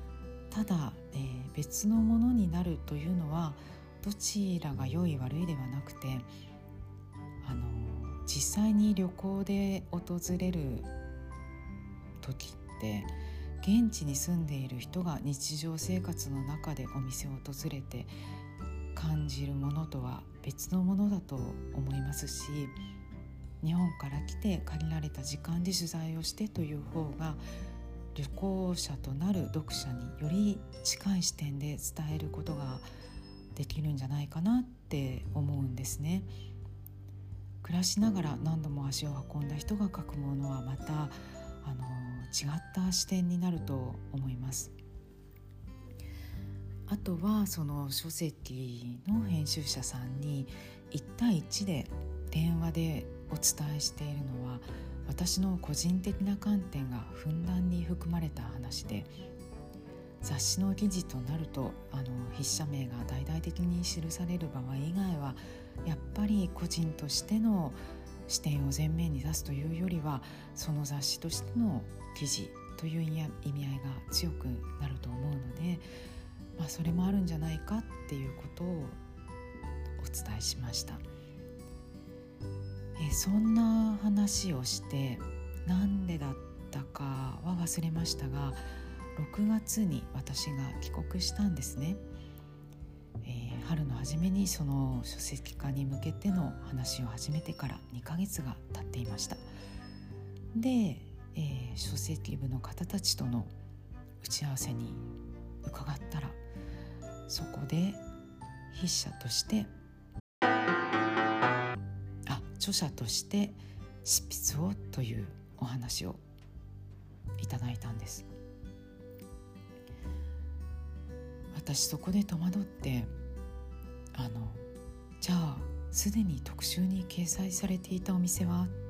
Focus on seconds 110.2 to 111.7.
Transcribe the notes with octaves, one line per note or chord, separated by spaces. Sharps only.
A2 B3
F3
A2
A2
B2 B3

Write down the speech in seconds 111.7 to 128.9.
あ著者として執筆をというお話をいただいたんです。私そこで戸惑ってあのじゃあすでに特集に掲載されていたお店はっ